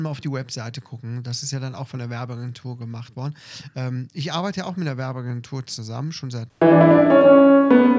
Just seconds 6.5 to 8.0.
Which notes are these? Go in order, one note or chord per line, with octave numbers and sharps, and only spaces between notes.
E3
D4
E4
D4
C#4
C#4
B3